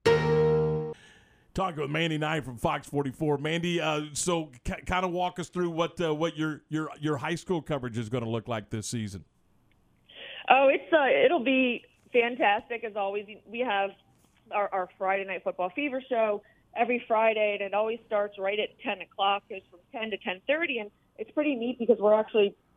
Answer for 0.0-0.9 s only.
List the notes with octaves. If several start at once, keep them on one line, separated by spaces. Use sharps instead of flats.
D#2 A#4